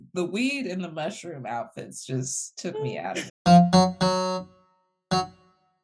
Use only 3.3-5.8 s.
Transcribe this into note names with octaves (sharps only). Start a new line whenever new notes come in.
F3
F#3
F#3
F#3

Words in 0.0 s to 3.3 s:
the weed and the mushroom outfits just took me out of